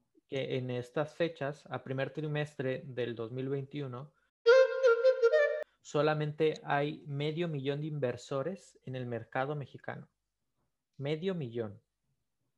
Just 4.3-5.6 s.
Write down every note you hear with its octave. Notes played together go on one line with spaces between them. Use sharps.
A#4
C5
C5
A#4
C5
A#4
D#5
D5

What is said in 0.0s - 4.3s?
que en estas fechas, a primer trimestre del 2021,